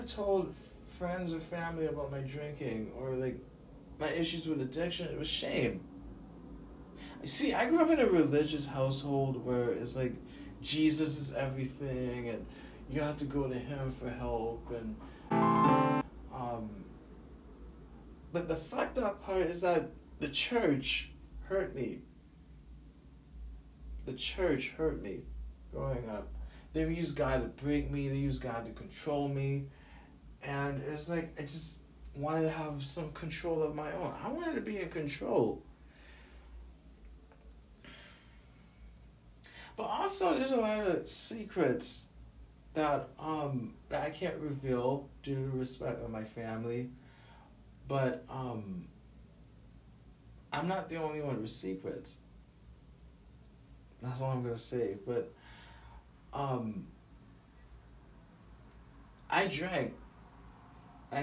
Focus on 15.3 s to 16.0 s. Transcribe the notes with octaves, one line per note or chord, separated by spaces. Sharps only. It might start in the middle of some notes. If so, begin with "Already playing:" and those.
Already playing: C3 E3 A3 A5
C6
C6
D3 C4 A5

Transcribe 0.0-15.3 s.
told friends or family about my drinking or like my issues with addiction, it was shame. See, I grew up in a religious household where it's like Jesus is everything and you have to go to him for help and